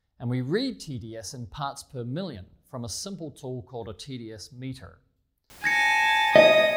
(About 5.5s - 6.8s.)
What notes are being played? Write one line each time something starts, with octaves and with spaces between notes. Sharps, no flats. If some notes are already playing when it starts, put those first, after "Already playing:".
G#5 A5 G#6 A#6 C#7
D#5 D#6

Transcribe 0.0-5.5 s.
And we read TDS in parts per million from a simple tool called a TDS meter.